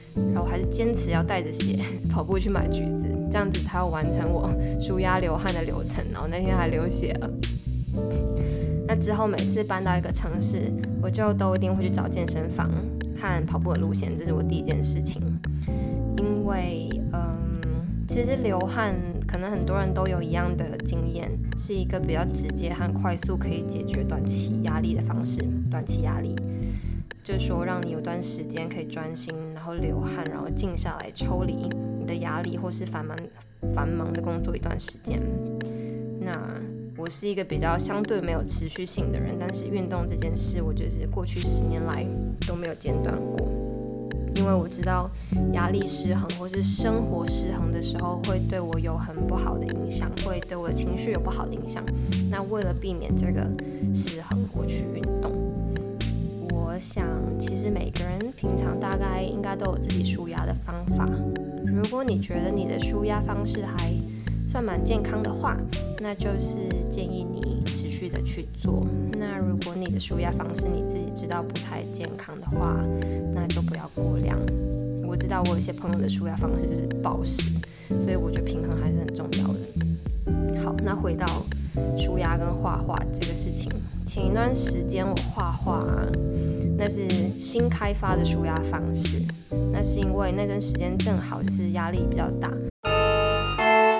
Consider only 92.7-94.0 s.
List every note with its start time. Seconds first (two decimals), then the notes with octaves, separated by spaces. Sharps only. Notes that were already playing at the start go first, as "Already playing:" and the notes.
92.85 G1 G#3 A4 D#6 F6
93.58 A3 E4 F#4 A4 C6